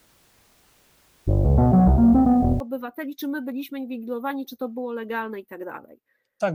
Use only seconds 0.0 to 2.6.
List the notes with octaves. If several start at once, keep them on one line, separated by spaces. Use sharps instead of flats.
G1
C#2
B2
F#3
C2
A#3
C4
B3
E1